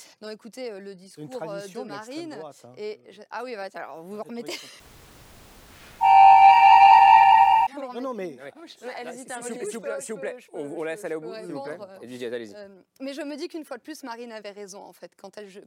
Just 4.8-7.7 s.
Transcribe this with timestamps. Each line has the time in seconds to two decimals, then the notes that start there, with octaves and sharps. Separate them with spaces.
6.01 G5 A5 A#5